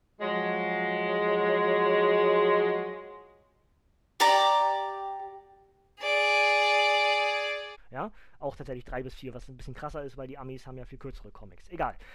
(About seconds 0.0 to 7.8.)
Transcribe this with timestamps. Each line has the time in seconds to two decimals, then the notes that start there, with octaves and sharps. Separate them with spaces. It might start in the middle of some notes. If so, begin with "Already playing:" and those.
0.21 F3 F#3 G#3
4.20 G4 D5 A#5
6.02 G#4 D5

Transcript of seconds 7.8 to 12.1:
Ja? Auch tatsächlich drei bis vier, was ein bisschen krasser ist, weil die Amis haben ja viel kürzere Comics. Egal.